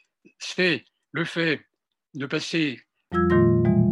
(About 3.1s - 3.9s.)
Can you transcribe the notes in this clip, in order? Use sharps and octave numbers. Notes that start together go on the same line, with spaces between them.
F2 F3 G3 F4 E6 G#6
A#2 D#3 A3 F4 C6 A#6
B2 E3 G3 G#3